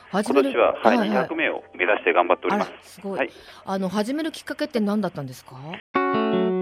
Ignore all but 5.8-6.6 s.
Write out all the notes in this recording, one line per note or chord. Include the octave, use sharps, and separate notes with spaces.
C#4 F#4
A3
F#3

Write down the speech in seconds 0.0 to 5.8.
今年は、はいはいはい。200名を目指して頑張っております。すごい、はい。あの始めるきっかけって何だったんですか？